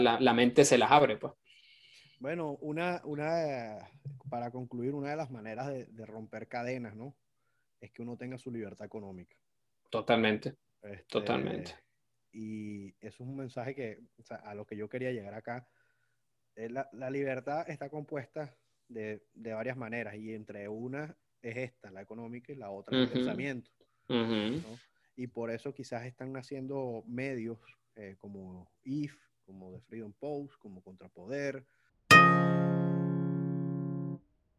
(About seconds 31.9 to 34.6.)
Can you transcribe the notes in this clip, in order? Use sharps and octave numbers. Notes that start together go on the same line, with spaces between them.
C#3 F3 D#5